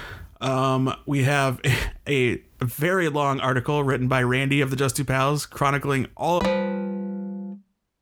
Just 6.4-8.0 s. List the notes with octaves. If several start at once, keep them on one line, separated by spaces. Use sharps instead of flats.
F3 G3 B4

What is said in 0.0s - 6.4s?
Um, we have a, a very long article written by Randy of the Just Two Pals chronicling all